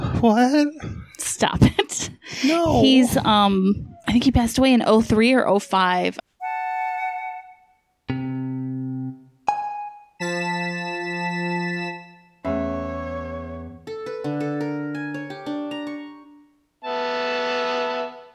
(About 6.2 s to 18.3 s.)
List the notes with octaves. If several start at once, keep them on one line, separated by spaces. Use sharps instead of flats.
F#5 A5
C3
G#5
F3 A5 B6 E7
E2 A3 C#4 C#5 E5
A4
B4
D3
A4
A#4
G#5
C#5
G4
D4
A#5
C#6
B3 E5 A5